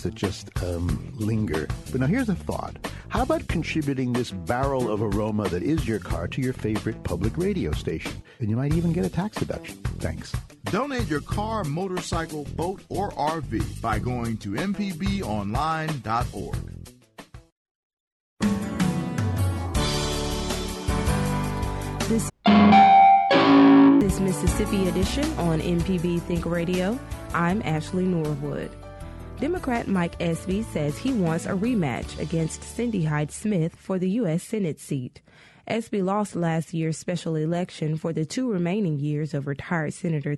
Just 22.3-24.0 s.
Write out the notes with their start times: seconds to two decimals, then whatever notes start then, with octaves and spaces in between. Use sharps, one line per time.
22.46 F#2 G#3 F5
22.72 F5 G5
23.31 C#4 E4 G4 C#5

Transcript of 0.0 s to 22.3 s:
that just um, linger. But now here's a thought. How about contributing this barrel of aroma that is your car to your favorite public radio station? And you might even get a tax deduction. Thanks. Donate your car, motorcycle, boat, or RV by going to mpbonline.org. This